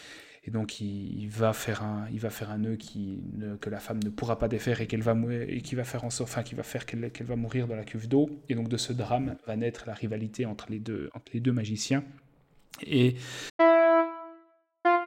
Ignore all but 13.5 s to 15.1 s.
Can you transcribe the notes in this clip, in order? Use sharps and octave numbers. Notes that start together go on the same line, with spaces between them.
E4
F4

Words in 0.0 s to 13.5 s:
Et donc il, va faire un, il va faire un nœud qui ne, que la femme ne pourra pas défaire et qu'elle va et qui va faire en enfin qui va faire qu'elle qu'elle va mourir dans la cuve d'eau. Et donc de ce drame va naître la rivalité entre les deux, entre les deux magiciens. Et